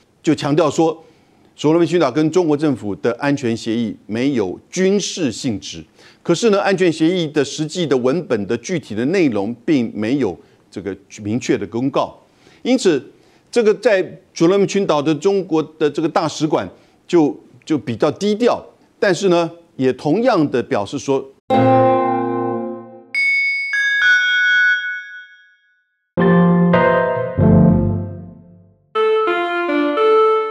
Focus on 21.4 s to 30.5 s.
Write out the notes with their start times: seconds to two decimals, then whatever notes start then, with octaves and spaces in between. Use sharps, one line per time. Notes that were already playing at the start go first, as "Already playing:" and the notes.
21.50 A#2 C4
23.15 C#7
23.73 G#6
24.02 F#6
26.17 F3 A#3 G4 C6 A6
26.73 B4 C5 D#5 E5 A#5 C6
27.38 G1 F3 A3
28.95 A4
29.27 F4
29.69 D4
29.97 A4